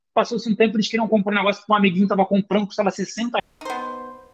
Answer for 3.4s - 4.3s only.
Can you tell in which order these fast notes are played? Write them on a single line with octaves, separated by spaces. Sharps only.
D#4 C5 B3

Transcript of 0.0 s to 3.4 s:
passou-se um tempo, eles queriam comprar um negócio que um amiguinho estava comprando, custava 60